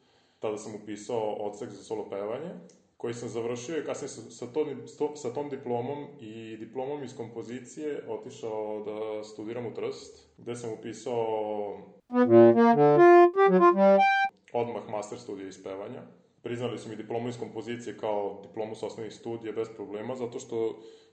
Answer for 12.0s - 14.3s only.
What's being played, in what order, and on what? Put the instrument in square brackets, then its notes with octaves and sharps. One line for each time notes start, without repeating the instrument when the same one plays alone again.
[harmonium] B3
A#2
A#3
D3
F4
G4
F#3
F4
G3
G5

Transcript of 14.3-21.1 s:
odmah master studija iz pevanja. Priznali su mi diplomu iz kompozicije kao diplomu sa osnovnih studija bez problema, zato što